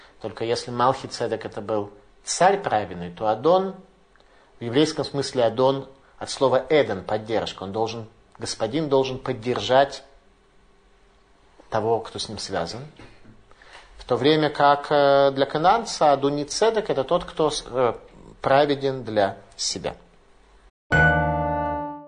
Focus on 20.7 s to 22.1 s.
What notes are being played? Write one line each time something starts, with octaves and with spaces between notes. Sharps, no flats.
D#2 D#3 E3 D4 F#6